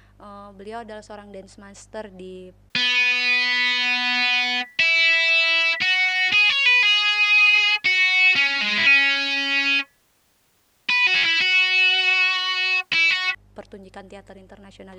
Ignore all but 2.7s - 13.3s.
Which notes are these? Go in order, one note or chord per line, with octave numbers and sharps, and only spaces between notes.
B3
E4
F#4
G#4
C#5
B4
G#4
F#4
C#4
G#3
E4
C#4
B4
F#4
C#4
E4
F#4
E4
F#4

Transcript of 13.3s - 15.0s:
pertunjukan teater internasional